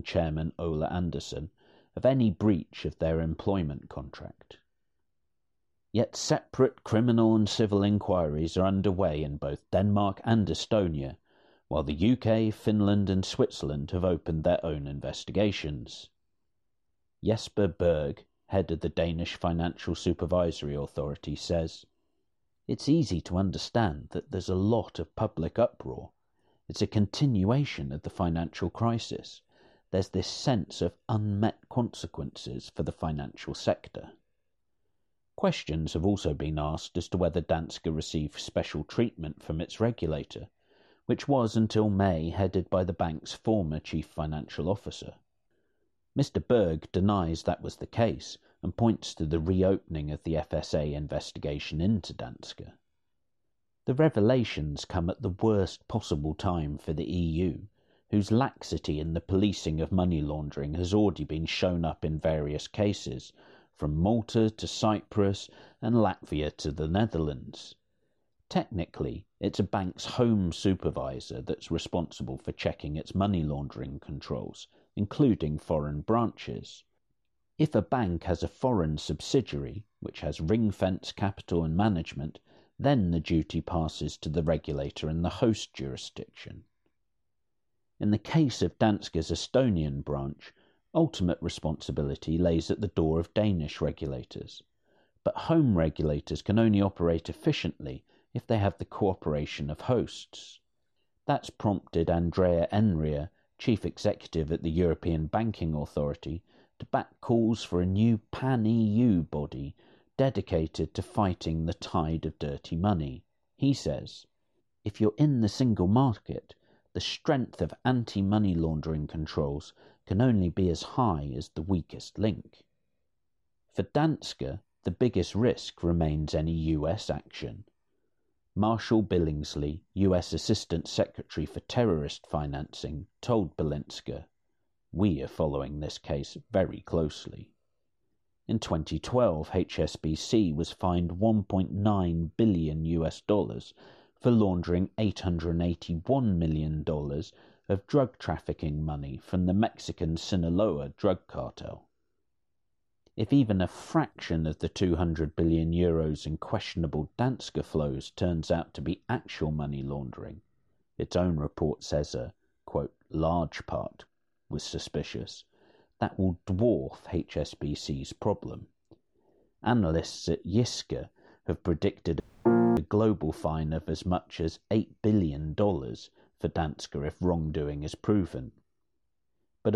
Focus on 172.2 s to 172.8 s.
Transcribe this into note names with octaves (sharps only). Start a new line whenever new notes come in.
A#2 F3 A#3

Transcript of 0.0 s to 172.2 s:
Chairman Ole Andersen, of any breach of their employment contract. Yet separate criminal and civil inquiries are underway in both Denmark and Estonia, while the UK, Finland, and Switzerland have opened their own investigations. Jesper Berg, head of the Danish Financial Supervisory Authority, says It's easy to understand that there's a lot of public uproar. It's a continuation of the financial crisis. There's this sense of unmet consequences for the financial sector. Questions have also been asked as to whether Danske received special treatment from its regulator, which was until May headed by the bank's former chief financial officer. Mr. Berg denies that was the case and points to the reopening of the FSA investigation into Danske. The revelations come at the worst possible time for the EU, whose laxity in the policing of money laundering has already been shown up in various cases, from Malta to Cyprus and Latvia to the Netherlands. Technically, it's a bank's home supervisor that's responsible for checking its money laundering controls, including foreign branches. If a bank has a foreign subsidiary, which has ring fence capital and management, then the duty passes to the regulator in the host jurisdiction. In the case of Danske's Estonian branch, Ultimate responsibility lays at the door of Danish regulators. But home regulators can only operate efficiently if they have the cooperation of hosts. That's prompted Andrea Enria, chief executive at the European Banking Authority, to back calls for a new pan EU body dedicated to fighting the tide of dirty money. He says, if you're in the single market, the strength of anti money laundering controls can only be as high as the weakest link. For Danske, the biggest risk remains any US action. Marshall Billingslea, U.S. Assistant Secretary for Terrorist Financing, told Berlingske, We are following this case very closely. In 2012, HSBC was fined 1.9 billion US dollars for laundering $881 million of drug trafficking money from the Mexican Sinaloa drug cartel. If even a fraction of the 200 billion euros in questionable Danske flows turns out to be actual money laundering, its own report says a, quote, large part was suspicious, that will dwarf HSBC's problem. Analysts at Jyske have predicted